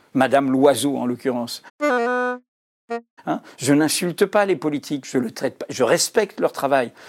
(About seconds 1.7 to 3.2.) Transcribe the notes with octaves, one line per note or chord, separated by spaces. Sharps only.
D4
B3
A#3
B3
A#3